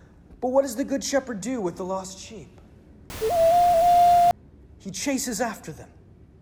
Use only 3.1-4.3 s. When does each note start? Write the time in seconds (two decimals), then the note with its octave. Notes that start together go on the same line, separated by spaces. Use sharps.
3.21 A4
3.30 F5
3.36 E5
3.51 F5
3.74 E5
3.82 F5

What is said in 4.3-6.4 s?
He chases after them.